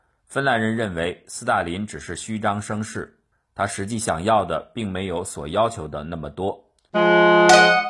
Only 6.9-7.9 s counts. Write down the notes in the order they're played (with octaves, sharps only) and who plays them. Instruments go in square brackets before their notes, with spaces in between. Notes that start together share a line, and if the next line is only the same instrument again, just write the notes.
[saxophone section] F3 G#3
[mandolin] D#5 F#5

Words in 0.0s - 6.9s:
芬兰人认为斯大林只是虚张声势，他实际想要的并没有所要求的那么多。